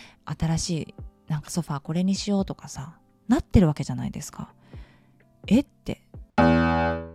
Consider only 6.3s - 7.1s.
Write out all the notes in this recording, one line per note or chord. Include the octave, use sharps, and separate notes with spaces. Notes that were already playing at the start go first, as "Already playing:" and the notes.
E2